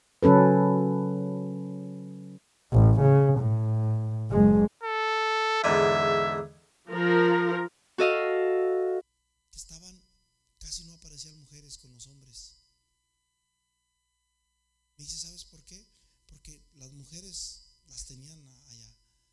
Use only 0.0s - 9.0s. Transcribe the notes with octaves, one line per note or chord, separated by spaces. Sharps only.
C#3 F#3 C#4 A4 B4
A1
C#3
A2
F#1 G#3
A4
E2 G#2 D3 E5
F3 A#4
F#4 A4 D#5 F5